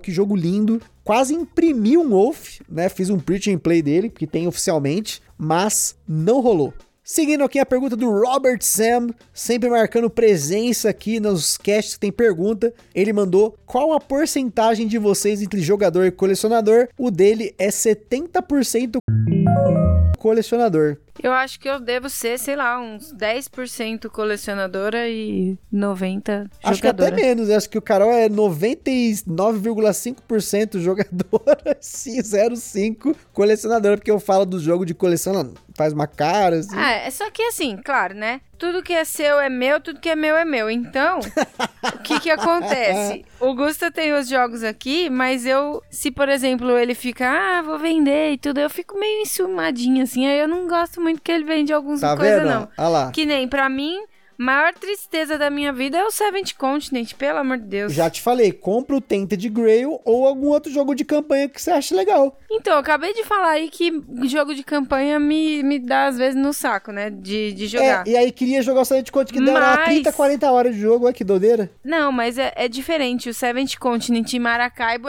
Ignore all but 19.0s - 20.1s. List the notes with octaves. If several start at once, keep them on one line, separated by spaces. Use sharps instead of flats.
A2
E3 G3
A2 F5
C#5
E3 G3 C5
D#5
E2